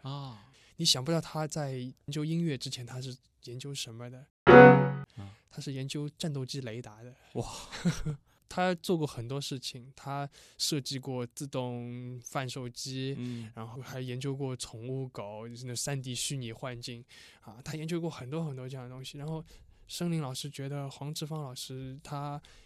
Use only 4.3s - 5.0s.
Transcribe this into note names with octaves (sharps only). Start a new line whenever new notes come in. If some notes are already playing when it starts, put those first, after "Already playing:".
C#3 F#3 B3